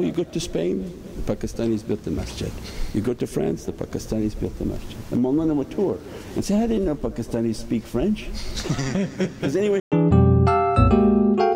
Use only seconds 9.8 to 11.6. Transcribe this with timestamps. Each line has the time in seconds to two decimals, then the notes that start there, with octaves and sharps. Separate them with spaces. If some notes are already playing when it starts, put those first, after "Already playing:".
9.92 E3 D4 G#4
10.11 F2 B2 G3 G4
10.47 G4 F5 A5 E6
10.76 A#1 F2 A2 B3 C#5 E6
10.91 G#3 A#3 F#4 G4
11.38 F#4 G#4 A4 F5 G5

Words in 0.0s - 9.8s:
you go to Spain, the Pakistanis built the masjid. You go to France, the Pakistanis built the masjid. And Mawlana would tour and say, how did you know Pakistanis speak French? Because anywhere